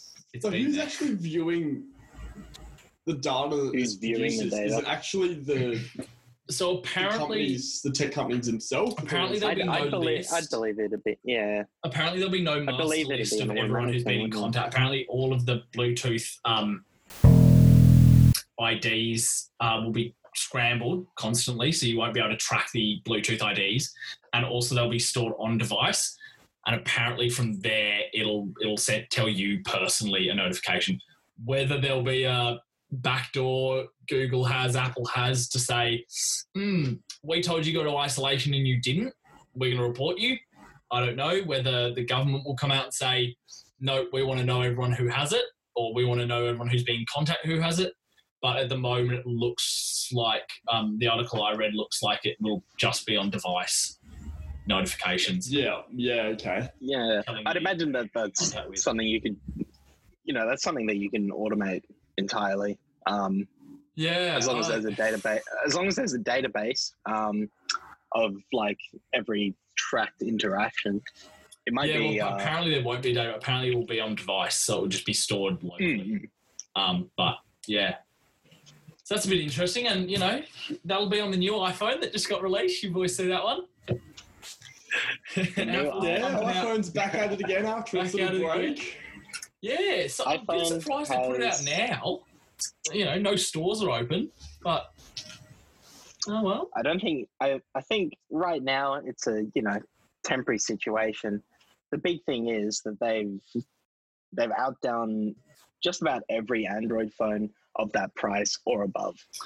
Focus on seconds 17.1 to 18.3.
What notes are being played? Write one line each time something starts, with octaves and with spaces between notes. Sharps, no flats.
E1